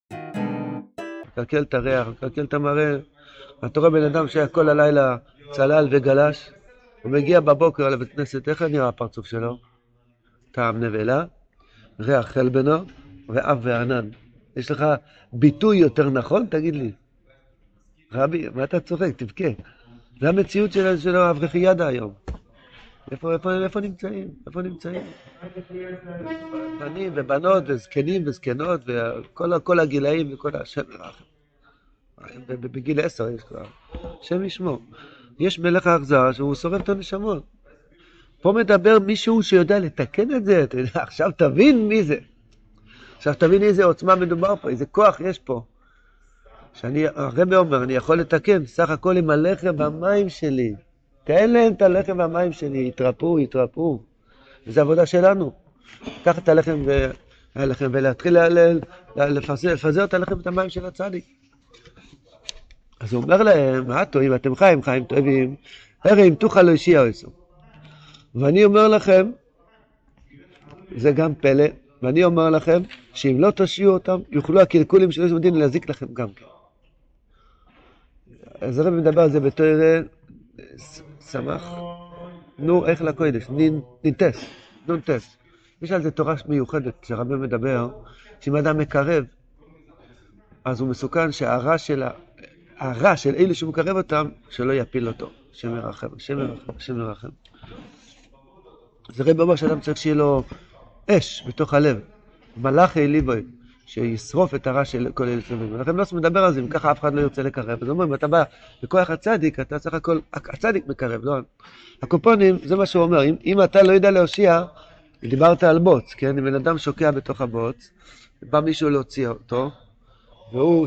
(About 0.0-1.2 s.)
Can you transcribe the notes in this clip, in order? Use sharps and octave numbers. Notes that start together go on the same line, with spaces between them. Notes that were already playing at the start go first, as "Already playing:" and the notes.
D#3 F4 F#4
B2 D3 D#3 G3 G#3
E4 G4 D5 E5